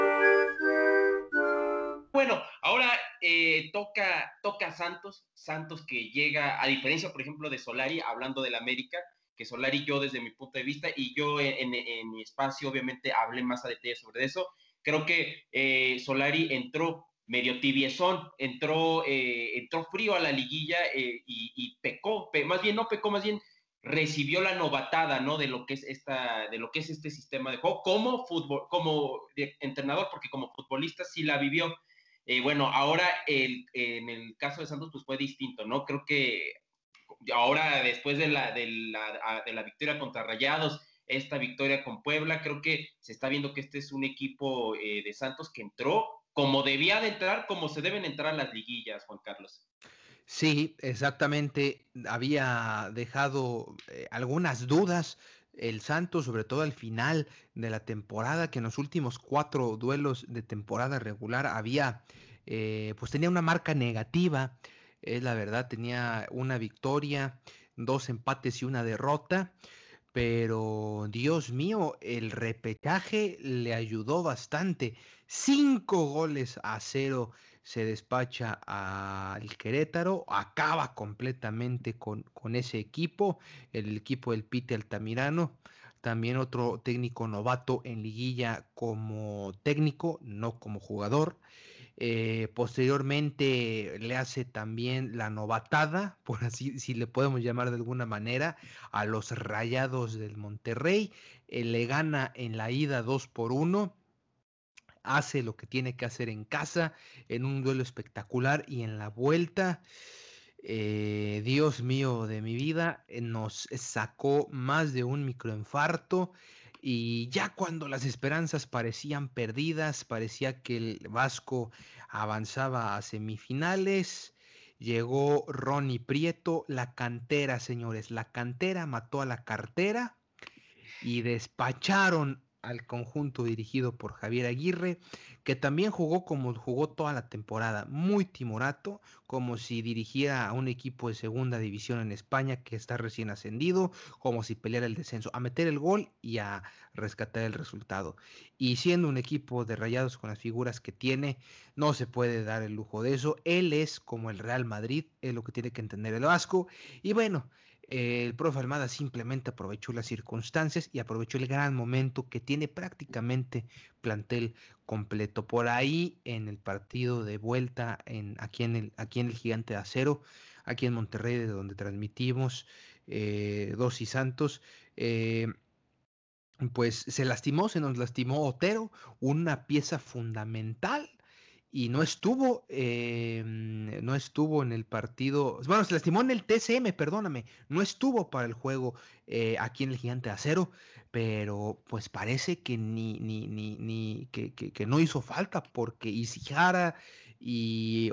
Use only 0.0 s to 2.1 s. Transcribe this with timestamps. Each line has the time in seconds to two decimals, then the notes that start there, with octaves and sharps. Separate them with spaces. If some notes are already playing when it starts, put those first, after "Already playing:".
Already playing: D4 G4 A#4
0.21 G#6
0.47 G#6
0.58 D#4 G4 B4 G6
1.31 D4 F4 G#4 F#6
1.43 F6
1.56 E6